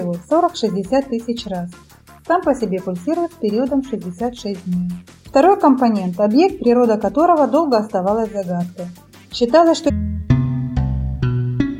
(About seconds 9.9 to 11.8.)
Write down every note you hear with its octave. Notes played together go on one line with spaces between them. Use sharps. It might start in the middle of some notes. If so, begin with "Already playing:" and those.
Already playing: E2 G#3
C3 B3
C2
B2
C#4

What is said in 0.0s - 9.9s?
его 40-60 тысяч раз. Сам по себе пульсирует с периодом 66 дней. Второй компонент– объект, природа которого долго оставалась загадкой. Считалось, что